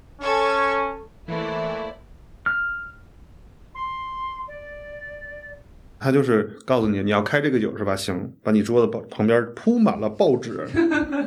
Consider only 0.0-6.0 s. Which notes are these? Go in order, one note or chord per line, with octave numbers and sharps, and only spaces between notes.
C#4 A4 C#6 G#6
E3 A3 A#3 E4 C5 D5
F6
C6
D5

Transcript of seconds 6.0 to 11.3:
它就是告诉你你要开这个酒是吧？行，把你桌子旁旁边铺满了报纸，